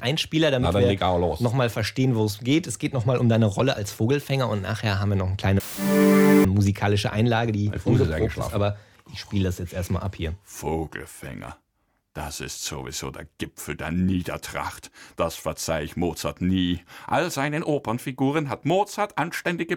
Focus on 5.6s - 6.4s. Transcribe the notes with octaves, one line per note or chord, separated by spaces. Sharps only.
D3 G3 D4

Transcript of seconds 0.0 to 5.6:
Einspieler, damit Na, wir nochmal verstehen, wo es geht. Es geht nochmal um deine Rolle als Vogelfänger und nachher haben wir noch eine kleine